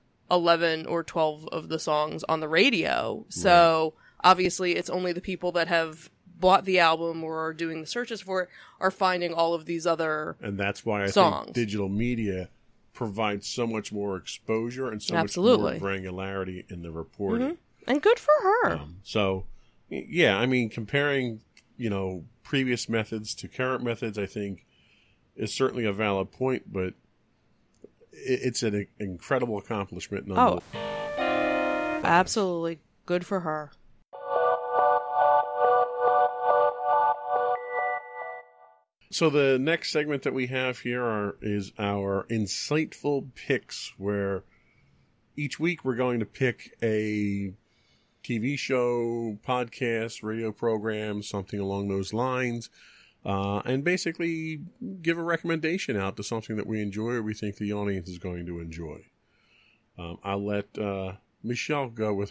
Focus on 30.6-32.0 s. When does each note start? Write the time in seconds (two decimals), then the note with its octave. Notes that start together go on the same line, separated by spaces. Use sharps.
30.75 G#3 A#4 D5
31.19 C4 D#4 F4 D#5 F#5